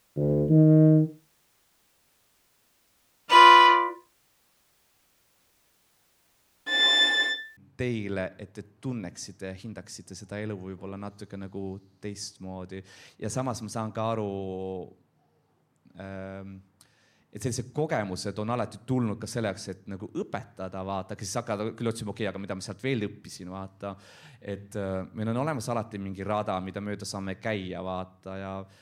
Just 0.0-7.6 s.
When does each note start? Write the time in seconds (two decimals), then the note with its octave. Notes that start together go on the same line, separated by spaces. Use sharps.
0.16 D2
0.49 D#3
3.30 F4 B4 D5
6.69 A6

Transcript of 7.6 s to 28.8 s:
teile, et te tunneksite ja hindaksite seda elu võib-olla natuke nagu teistmoodi ja samas ma saan ka aru ähm, et sellised kogemused on alati tulnud ka selleks, et nagu õpetada, vaata, kes hakkavad küll otsima, okei okay,, aga mida ma sealt veel õppisin, vaata. et äh, meil on olemas alati mingi rada, mida mööda saame käia, vaata ja,